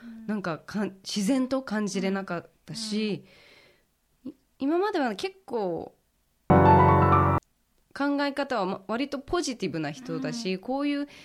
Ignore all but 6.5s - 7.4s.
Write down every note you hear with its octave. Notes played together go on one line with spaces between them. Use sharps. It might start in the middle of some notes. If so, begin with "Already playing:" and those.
Already playing: F#2 C#3 E3 G3 F#5
A5
B5
C#6
E6
D6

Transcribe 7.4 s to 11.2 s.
考え方はま割とポジティブな人だし、こういう